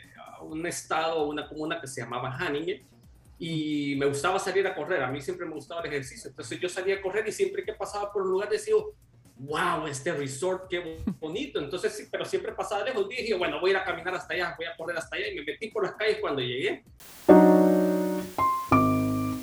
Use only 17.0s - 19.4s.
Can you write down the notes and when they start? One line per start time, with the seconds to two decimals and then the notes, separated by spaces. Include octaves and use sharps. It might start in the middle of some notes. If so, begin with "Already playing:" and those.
17.29 F#3 D4 D#4 F#4 C#5 D5
18.38 C6
18.71 G#1 D6